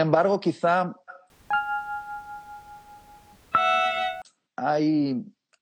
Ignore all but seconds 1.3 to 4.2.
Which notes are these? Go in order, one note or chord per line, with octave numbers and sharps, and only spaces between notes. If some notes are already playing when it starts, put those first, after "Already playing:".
G#5 F6
E5 F#5 E6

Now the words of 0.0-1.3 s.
embargo, quizá